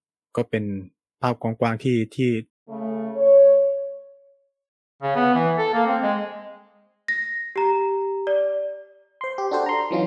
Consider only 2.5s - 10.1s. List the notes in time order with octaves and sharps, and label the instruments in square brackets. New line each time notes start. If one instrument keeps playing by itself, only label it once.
[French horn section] C#3 A3
C#5
[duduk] C#3
B3
E3
A4
A#3
C4
G#3
[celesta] A#6
G4 A#5
D5
[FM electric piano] C5 C6
G4
D4 F#4 A4 C5
A#5 C6
E3 F#3 C#4 D#4 F4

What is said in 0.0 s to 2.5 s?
ก็เป็นภาพกว้างๆที่ที่